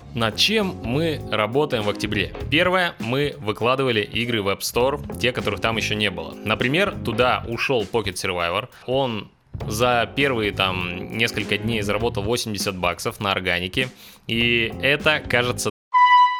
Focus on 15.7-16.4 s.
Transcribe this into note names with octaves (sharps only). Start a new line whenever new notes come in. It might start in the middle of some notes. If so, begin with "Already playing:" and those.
B5